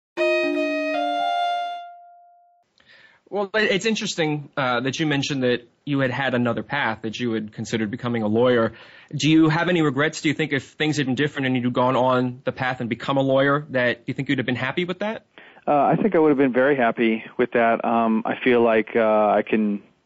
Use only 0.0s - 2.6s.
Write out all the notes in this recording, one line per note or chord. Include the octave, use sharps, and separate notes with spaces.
F4 D#5
D4
D#5
D4
D5 F5
G5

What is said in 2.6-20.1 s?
Well, it's interesting uh, that you mentioned that you had had another path, that you had considered becoming a lawyer. Do you have any regrets? Do you think if things had been different and you'd gone on the path and become a lawyer, that you think you'd have been happy with that? Uh, I think I would have been very happy with that. Um, I feel like uh, I can,